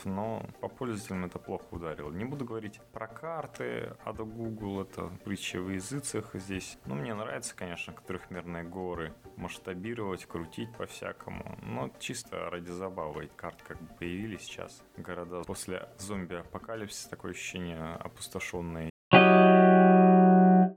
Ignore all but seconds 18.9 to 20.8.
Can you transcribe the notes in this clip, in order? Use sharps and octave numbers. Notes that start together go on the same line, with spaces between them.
F#3 E4 G4 D#5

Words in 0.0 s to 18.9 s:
но по пользователям это плохо ударило. Не буду говорить про карты, а до Google это притча в языцах здесь. Ну, мне нравится, конечно, трехмерные горы масштабировать, крутить по-всякому. Но чисто ради забавы карт как бы появились сейчас. Города после зомби-апокалипсиса такое ощущение опустошенные